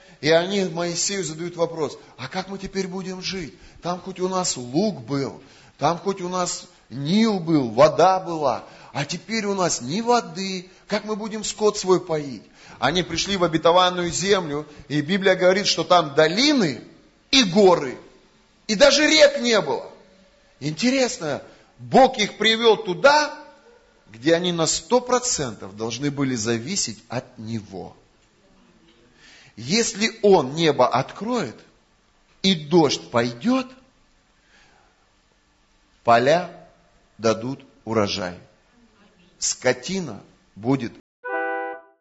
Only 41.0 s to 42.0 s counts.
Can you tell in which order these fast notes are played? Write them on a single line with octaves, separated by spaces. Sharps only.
B4 G4 E4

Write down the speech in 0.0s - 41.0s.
и они Моисею задают вопрос, а как мы теперь будем жить? Там хоть у нас лук был, там хоть у нас Нил был, вода была, а теперь у нас ни воды, как мы будем скот свой поить? Они пришли в обетованную землю, и Библия говорит, что там долины и горы, и даже рек не было. Интересно, Бог их привел туда, где они на сто процентов должны были зависеть от Него. Если Он небо откроет, и дождь пойдет, поля дадут урожай. Скотина будет